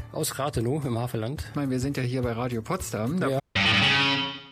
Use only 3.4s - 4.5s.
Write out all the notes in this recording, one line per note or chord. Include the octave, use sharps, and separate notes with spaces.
G2
A2
G2
C#3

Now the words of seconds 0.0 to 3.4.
Aus Rathenow im Havelland. Ich meine, wir sind ja hier bei Radio Potsdam, da ja.